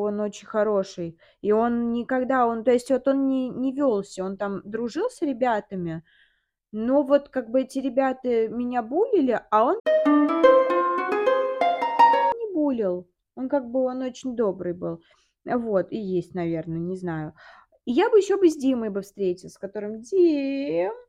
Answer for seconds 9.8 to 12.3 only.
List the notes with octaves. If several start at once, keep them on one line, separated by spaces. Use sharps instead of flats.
D#5
D4
E4
C5
F4
F#4
G#4
C5
F5
A#5
A#5
C#5